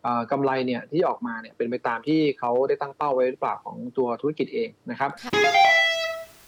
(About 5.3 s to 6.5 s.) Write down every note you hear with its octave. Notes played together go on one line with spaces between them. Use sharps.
G#4
F5
G5
E5